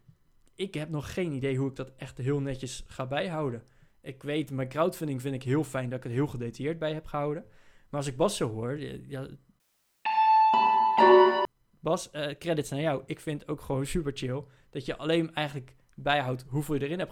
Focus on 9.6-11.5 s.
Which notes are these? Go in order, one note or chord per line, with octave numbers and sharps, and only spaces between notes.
A5
B5
F#4 D5 A#5 B5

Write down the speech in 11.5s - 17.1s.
Bas, uh, credits naar jou. Ik vind ook gewoon super chill dat je alleen eigenlijk bijhoudt hoeveel je erin hebt